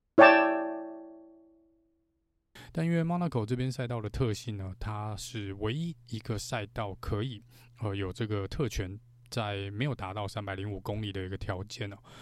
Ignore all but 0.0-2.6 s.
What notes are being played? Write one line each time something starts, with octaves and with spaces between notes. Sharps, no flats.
E4 C#5 D5 G5 A5 D6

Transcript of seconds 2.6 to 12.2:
但因为 Monaco 这边赛道的特性呢，它是唯一一个赛道可以 呃有这个特权。在没有达到三百零五公里的一个条件哦，